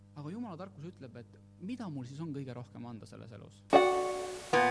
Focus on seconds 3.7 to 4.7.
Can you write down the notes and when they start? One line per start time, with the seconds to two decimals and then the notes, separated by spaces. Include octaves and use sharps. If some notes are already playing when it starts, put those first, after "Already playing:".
3.73 F#4 D5 F#5
4.53 A#2 B3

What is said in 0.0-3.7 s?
aga jumala tarkus ütleb, et mida mul siis on kõige rohkem anda selles elus.